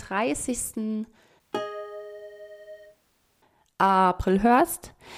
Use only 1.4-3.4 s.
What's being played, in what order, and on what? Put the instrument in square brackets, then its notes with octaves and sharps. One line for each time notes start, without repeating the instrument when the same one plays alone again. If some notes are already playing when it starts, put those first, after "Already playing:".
[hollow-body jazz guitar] G#4 [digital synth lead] D#5